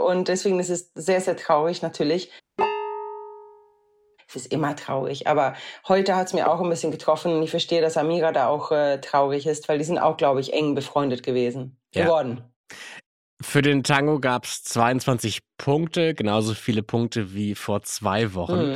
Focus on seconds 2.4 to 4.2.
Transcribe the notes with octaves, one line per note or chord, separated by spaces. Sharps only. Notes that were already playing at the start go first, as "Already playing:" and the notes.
G#4 A5 A#5